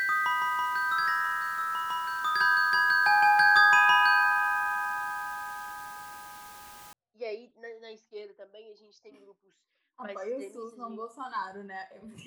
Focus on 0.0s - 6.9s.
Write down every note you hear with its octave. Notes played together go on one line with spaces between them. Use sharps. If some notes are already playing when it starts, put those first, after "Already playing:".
Already playing: G6 B6
D#6
B5
B5
B5
G6
E6
G#6
B5 A#6
B5
G6
E6
B5
B5
G6
D#6
G#6
B5 G6
G6
B5 G#6
G6
G#5 G6
G#5
G6 G#6
D#6 G#6
B5 D#7
B5
G6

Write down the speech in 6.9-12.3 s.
E aí, na, na esquerda também, a gente tem grupos. Apoia o SUS, não Bolsonaro, né? Eu,